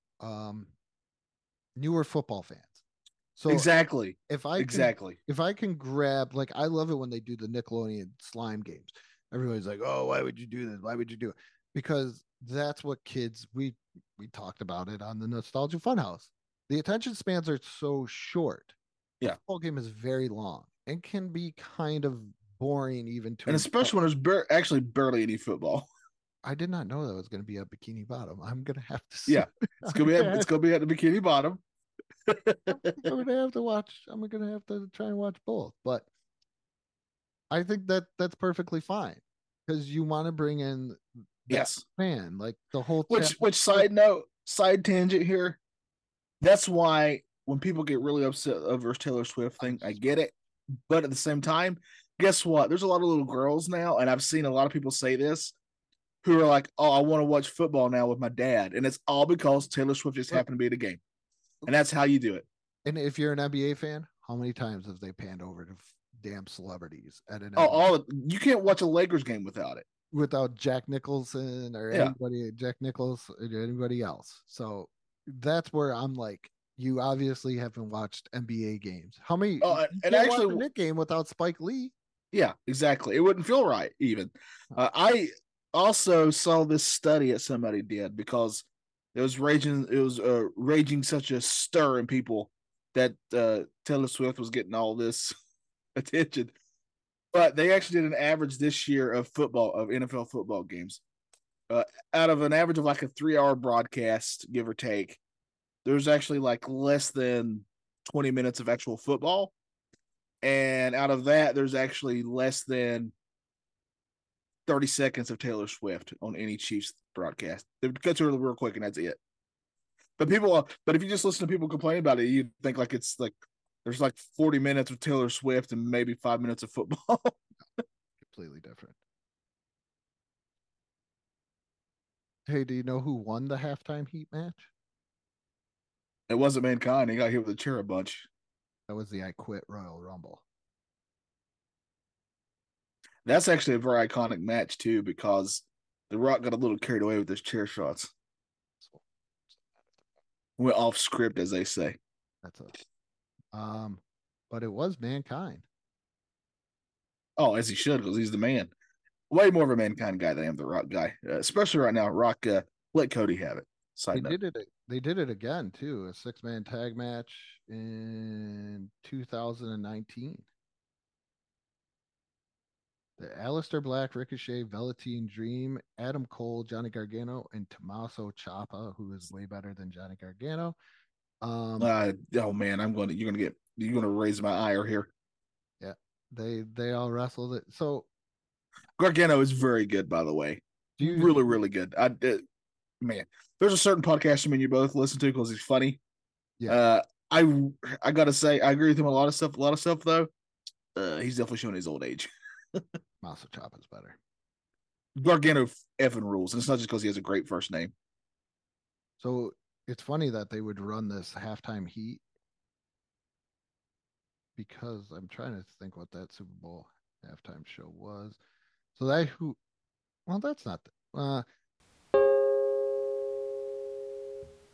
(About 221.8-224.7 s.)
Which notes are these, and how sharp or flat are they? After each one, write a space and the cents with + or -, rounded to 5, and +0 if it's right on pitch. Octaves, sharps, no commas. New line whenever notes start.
G#4 -35 C#5 -40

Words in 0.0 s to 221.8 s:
um newer football fans. So exactly, if I can, exactly. if I can grab like I love it when they do the Nickelodeon slime games. Everybody's like, "Oh, why would you do this? Why would you do it?" Because that's what kids we we talked about it on the Nostalgia Funhouse. The attention spans are so short. Yeah, The football game is very long and can be kind of boring even to And especially when there's bar- actually barely any football. I did not know that was going to be a bikini bottom. I'm going to have to see. Yeah, It's gonna be at, it's gonna be at the Bikini Bottom. I'm going to have to watch. I'm going to have to try and watch both. But I think that that's perfectly fine because you want to bring in Yes. fan, like the whole. Which which side note, side tangent here. That's why when people get really upset over Taylor Swift thing, I get it. But at the same time, guess what? There's a lot of little girls now, and I've seen a lot of people say this who are like, Oh, I want to watch football now with my dad. And it's all because Taylor Swift just happened to be at a game. And that's how you do it. And if you're an NBA fan, how many times have they panned over to damn celebrities at an Oh, NBA all you can't watch a Lakers game without it. without Jack Nicholson or Yeah. anybody, Jack Nichols or anybody else? So that's where I'm like, you obviously haven't watched NBA games. How many? Oh, and- and actually- a Knick game without Spike Lee. Yeah, exactly. It wouldn't feel right even. Uh, I also saw this study that somebody did because it was raging. It was uh, raging such a stir in people that uh, Taylor Swift was getting all this attention. But they actually did an average this year of football of NFL football games. Uh, out of an average of like a three-hour broadcast, give or take, there's actually like less than 20 minutes of actual football and out of that, there's actually less than 30 seconds of Taylor Swift on any Chiefs broadcast. They would cut to her real quick, and that's it. But people, but if you just listen to people complain about it, you think like it's like there's like 40 minutes of Taylor Swift and maybe five minutes of football. Completely different. Hey, do you know who won the halftime heat match? it wasn't mankind. He got hit with a chair a bunch. That was the I Quit Royal Rumble. That's actually a very iconic match too, because The Rock got a little carried away with his chair shots. Went off script, as they say. That's a um, but it was mankind. Oh, as he should, because he's the man. Way more of a mankind guy than I am the Rock guy, uh, especially right now. Rock, uh, let Cody have it. They Side note. did it. They did it again too. A six man tag match in 2019. The Aleister Black, Ricochet, Velveteen Dream, Adam Cole, Johnny Gargano, and Tommaso Ciampa, who is way better than Johnny Gargano. Um, Uh, oh man, I'm going to. You're going to get. You're going to raise my ire here. Yeah, they they all wrestled it. So Gargano is very good, by the way. you Really, really good. I uh, man, there's a certain podcast I mean you both listen to because he's funny. Yeah. Uh, I I gotta say I agree with him a lot of stuff. A lot of stuff though. Uh, he's definitely showing his old age. Tommaso Ciampa's better. Gargano effing rules, and it's not just because he has a great first name. So it's funny that they would run this halftime heat because I'm trying to think what that Super Bowl halftime show was. So that who, well, that's not, uh,